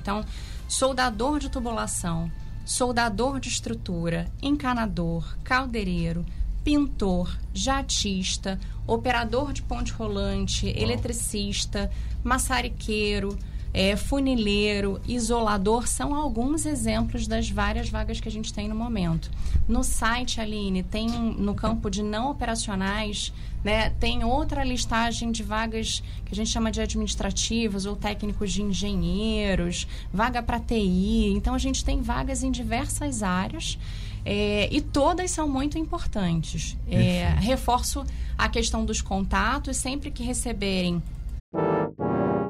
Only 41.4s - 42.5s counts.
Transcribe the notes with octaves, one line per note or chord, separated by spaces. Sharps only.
G#1 D#2 E3 G3 A#3 A4
E2 G2 A#2 C#3 G3 C#4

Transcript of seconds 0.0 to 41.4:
Então, soldador de tubulação, soldador de estrutura, encanador, caldeireiro, pintor, jatista, operador de ponte rolante, Uau. eletricista, maçariqueiro, é, funileiro, isolador, são alguns exemplos das várias vagas que a gente tem no momento. No site, Aline, tem no campo de não operacionais, né, tem outra listagem de vagas que a gente chama de administrativos ou técnicos de engenheiros, vaga para TI. Então, a gente tem vagas em diversas áreas. É, e todas são muito importantes. É, reforço a questão dos contatos, sempre que receberem